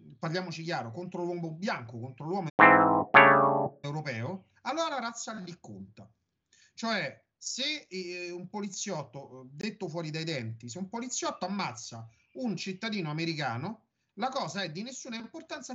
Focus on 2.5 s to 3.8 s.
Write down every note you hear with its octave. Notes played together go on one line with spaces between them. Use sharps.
G#2 E3 C4
C#3 G3 A3 D4 C#5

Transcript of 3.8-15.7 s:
europeo allora la razza lì conta. Cioè se eh, un poliziotto, eh, detto fuori dai denti, se un poliziotto ammazza un cittadino americano, la cosa è di nessuna importanza